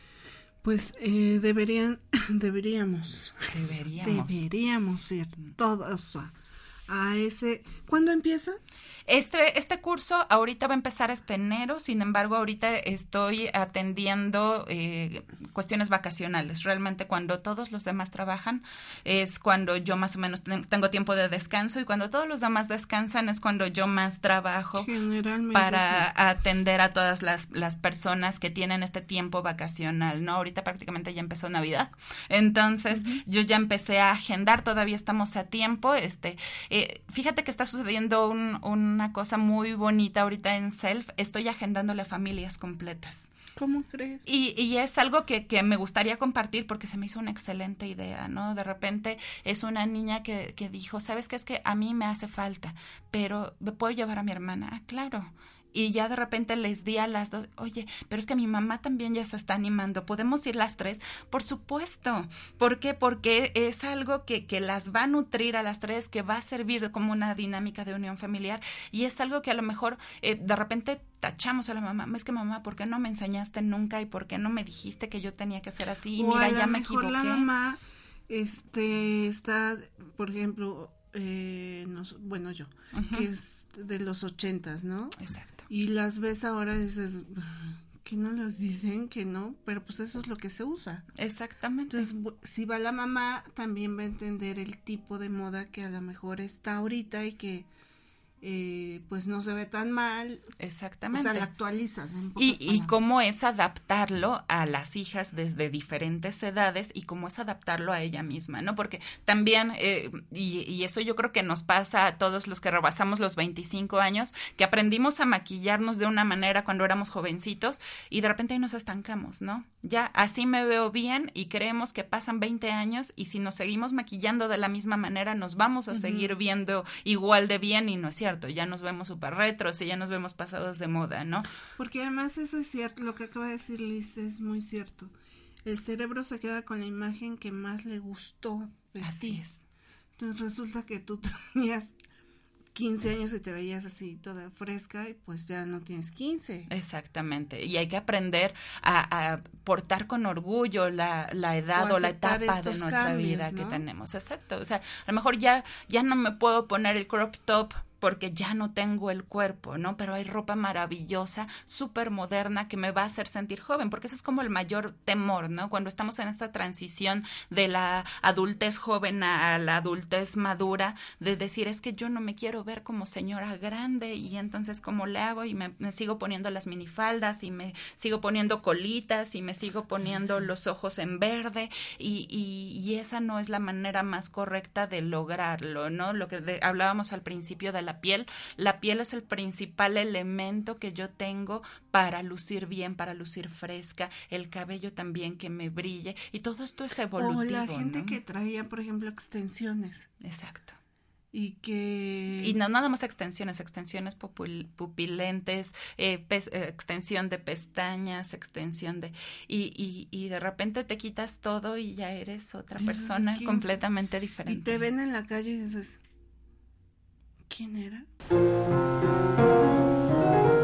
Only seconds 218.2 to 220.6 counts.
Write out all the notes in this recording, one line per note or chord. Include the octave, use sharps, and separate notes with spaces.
A#2 F3
C3 F3
C3 F3 F#3
C3 F3 A#3
A#3
C#4
C3 F3
C3 D#3 D#4
F#4
G#4
C3 D#3 A#4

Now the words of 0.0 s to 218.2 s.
Pues eh, deberían, deberíamos, deberíamos, deberíamos ir todos a ese. ¿Cuándo empieza? Este, este curso ahorita va a empezar este enero, sin embargo, ahorita estoy atendiendo eh, cuestiones vacacionales. Realmente cuando todos los demás trabajan es cuando yo más o menos tengo tiempo de descanso y cuando todos los demás descansan es cuando yo más trabajo para atender a todas las, las personas que tienen este tiempo vacacional, ¿no? Ahorita prácticamente ya empezó Navidad. Entonces, yo ya empecé a agendar, todavía estamos a tiempo. Este, eh, fíjate que está sucediendo un, un una cosa muy bonita ahorita en Self, estoy agendándole a familias completas. ¿Cómo crees? Y, y es algo que, que, me gustaría compartir porque se me hizo una excelente idea, ¿no? De repente es una niña que, que dijo, ¿sabes qué? Es que a mí me hace falta, pero ¿me puedo llevar a mi hermana? Ah, claro y ya de repente les di a las dos, oye, pero es que mi mamá también ya se está animando, ¿podemos ir las tres? Por supuesto. ¿Por qué? Porque es algo que, que las va a nutrir a las tres, que va a servir como una dinámica de unión familiar y es algo que a lo mejor eh, de repente tachamos a la mamá, es que mamá, ¿por qué no me enseñaste nunca y por qué no me dijiste que yo tenía que hacer así? Y mira, ya me equivoqué. La mamá este está, por ejemplo, eh, bueno, yo, que es de los ochentas, ¿no? Exacto. Y las ves ahora y dices, que no las dicen, que no, pero pues eso es lo que se usa. Exactamente. Entonces, si va la mamá, también va a entender el tipo de moda que a lo mejor está ahorita y que eh, pues no se ve tan mal. Exactamente. O sea, la actualizas. y, y cómo es adaptarlo a las hijas desde diferentes edades y cómo es adaptarlo a ella misma, ¿no? Porque también, eh, y, y, eso yo creo que nos pasa a todos los que rebasamos los 25 años, que aprendimos a maquillarnos de una manera cuando éramos jovencitos y de repente ahí nos estancamos, ¿no? Ya así me veo bien y creemos que pasan 20 años y si nos seguimos maquillando de la misma manera nos vamos a seguir viendo igual de bien y no es cierto ya nos vemos súper retros y ya nos vemos pasados de moda, ¿no? Porque además eso es cierto, lo que acaba de decir Liz es muy cierto. El cerebro se queda con la imagen que más le gustó de Así es. Entonces resulta que tú tenías 15 años y te veías así toda fresca y pues ya no tienes 15. Exactamente. Y hay que aprender a, portar con orgullo la, la edad o, la etapa de nuestra vida que tenemos. Exacto. O sea, a lo mejor ya, ya no me puedo poner el crop top porque ya no tengo el cuerpo, ¿no? Pero hay ropa maravillosa, súper moderna, que me va a hacer sentir joven, porque ese es como el mayor temor, ¿no? Cuando estamos en esta transición de la adultez joven a la adultez madura, de decir, es que yo no me quiero ver como señora grande y entonces, ¿cómo le hago? Y me, sigo poniendo las minifaldas y me sigo poniendo colitas y me sigo poniendo los ojos en verde y, y, y, esa no es la manera más correcta de lograrlo, ¿no? Lo que hablábamos al principio de la piel. La piel es el principal elemento que yo tengo para lucir bien, para lucir fresca, el cabello también que me brille y todo esto es evolutivo. O la gente que traía, por ejemplo, extensiones. Exacto y que y no nada más extensiones extensiones pupilentes eh, eh, extensión de pestañas extensión de y, y, y, de repente te quitas todo y ya eres otra persona completamente diferente y te ven en la calle y dices quién era.